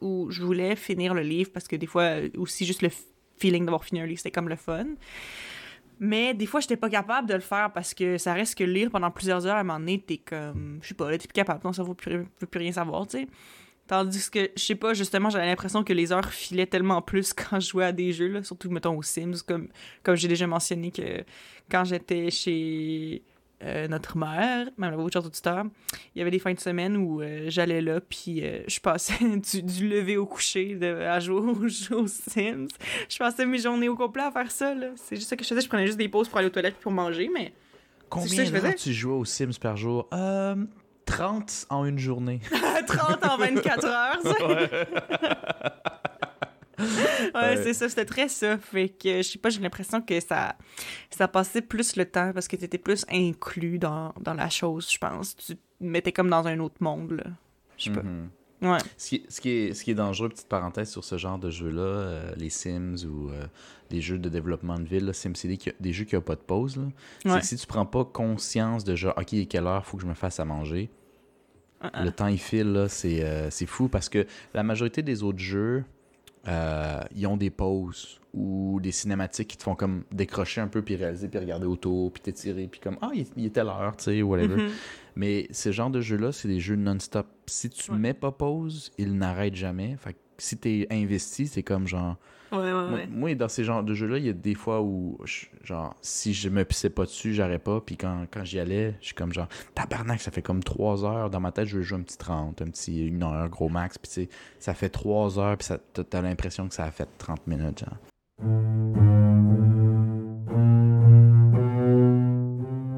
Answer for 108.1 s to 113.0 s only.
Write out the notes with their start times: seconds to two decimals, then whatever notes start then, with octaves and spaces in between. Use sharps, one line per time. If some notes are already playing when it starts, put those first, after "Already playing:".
108.40 A2
108.92 G#2
109.45 A2
110.48 A#2
111.01 A#2
111.54 B2
112.58 C3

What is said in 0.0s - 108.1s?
ou je voulais finir le livre parce que des fois aussi juste le feeling d'avoir fini un livre c'était comme le fun. Mais des fois, j'étais pas capable de le faire parce que ça reste que lire pendant plusieurs heures, à un moment donné, t'es comme. Je sais pas, t'es plus capable, non, ça veut plus, veut plus rien savoir, tu sais. Tandis que, je sais pas, justement, j'avais l'impression que les heures filaient tellement plus quand je jouais à des jeux, là, surtout, mettons, aux Sims, comme, comme j'ai déjà mentionné que quand j'étais chez euh, notre mère, même la voiture tuteur, il y avait des fins de semaine où euh, j'allais là, puis euh, je passais du, lever au coucher de, à jouer aux, Sims. Je passais mes journées au complet à faire ça. C'est juste ça que je faisais. Je prenais juste des pauses pour aller aux toilettes pour manger, mais. Combien d'heures tu jouais aux Sims par jour? 30 en une journée. 30 en 24 heures, ouais, c'est ça, c'était très ça. Fait que, je sais pas, j'ai l'impression que ça, ça passait plus le temps parce que t'étais plus inclus dans, dans la chose, je pense. Tu te mettais comme dans un autre monde, là. Je sais pas. Mm-hmm. Ouais. Ce qui, ce, qui est, ce qui est dangereux, petite parenthèse sur ce genre de jeu-là, euh, les Sims ou euh, des jeux de développement de ville, SimCity, des jeux qui n'ont pas de pause, c'est que si tu prends pas conscience de genre, OK, quelle heure faut que je me fasse à manger, uh-uh. le temps il file, c'est, c'est fou parce que la majorité des autres jeux, euh, ils ont des pauses ou des cinématiques qui te font comme décrocher un peu, puis réaliser, puis regarder autour, puis t'étirer, puis comme, ah, il, il est telle heure, tu sais, whatever. Mm-hmm. Mais ce genre de jeux-là, c'est des jeux non-stop. Si tu mets pas pause, ils n'arrêtent jamais. Fait que si t'es investi, c'est comme genre, Ouais, ouais, moi, dans ces genres de jeux-là, il y a des fois où, genre, si je me pissais pas dessus, j'aurais pas. Puis quand, quand j'y allais, je suis comme genre, tabarnak, ça fait comme 3 heures. Dans ma tête, je veux jouer un petit 30, un petit 1 heure, gros max. Puis tu sais, ça fait 3 heures, puis t'as l'impression que ça a fait 30 minutes, genre.